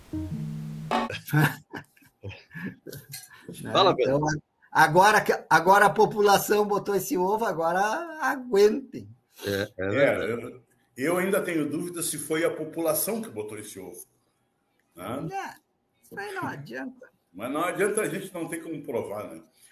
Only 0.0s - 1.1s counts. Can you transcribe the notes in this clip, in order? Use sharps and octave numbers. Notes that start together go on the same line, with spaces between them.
F2 D#4
D#3 A3
A#3 C#4 F#4 A5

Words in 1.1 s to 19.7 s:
Fala, então, agora, agora a população botou esse ovo, agora aguentem. É, é, é eu, eu, ainda tenho dúvida se foi a população que botou esse ovo. Né? É, isso aí não adianta. Mas não adianta a gente não ter como provar, né?